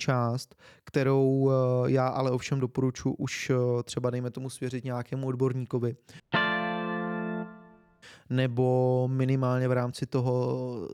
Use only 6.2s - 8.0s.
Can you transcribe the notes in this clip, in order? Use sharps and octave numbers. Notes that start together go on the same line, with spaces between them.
F3 A3 F4 C5 D5